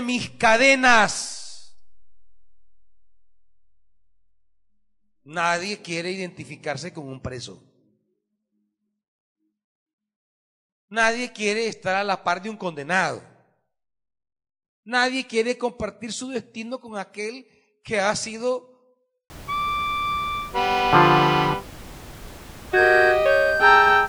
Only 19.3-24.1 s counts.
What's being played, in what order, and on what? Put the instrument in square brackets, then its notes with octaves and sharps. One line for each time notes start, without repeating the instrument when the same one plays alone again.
[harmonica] D6
G3 B3 B4
[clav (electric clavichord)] D3 F3 F4
[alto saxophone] F#4 [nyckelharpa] G4 D#5 [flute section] A#4 G6 G#6
[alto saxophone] C#5 [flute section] G6
[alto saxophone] G#4 [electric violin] G5 E6 [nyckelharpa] A5 A#5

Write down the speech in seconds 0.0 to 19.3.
mis cadenas. Nadie quiere identificarse con un preso. Nadie quiere estar a la par de un condenado. Nadie quiere compartir su destino con aquel que ha sido